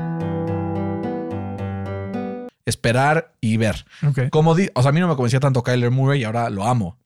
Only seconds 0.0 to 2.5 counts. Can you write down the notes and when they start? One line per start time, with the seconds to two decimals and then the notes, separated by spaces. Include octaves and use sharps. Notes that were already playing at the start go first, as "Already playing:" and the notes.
Already playing: E3 B3
0.20 G2
0.47 G2
0.75 G3
1.03 B3
1.31 G2
1.58 G2
1.86 G3
2.14 B3